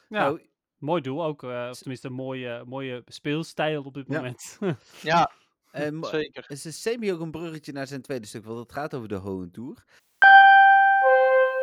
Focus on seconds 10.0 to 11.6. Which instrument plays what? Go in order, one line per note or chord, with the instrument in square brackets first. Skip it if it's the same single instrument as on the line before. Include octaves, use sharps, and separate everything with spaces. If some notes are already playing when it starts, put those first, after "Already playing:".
[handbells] G5 G6
[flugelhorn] C5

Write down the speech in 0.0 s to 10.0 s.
Ja, Nou, mooi doel ook. eh, of tenminste, een mooie, mooie speelstijl op dit Ja. moment. Ja, eh, mo- zeker. Het is semi ook een bruggetje naar zijn tweede stuk, want het gaat over de Hohen Tour.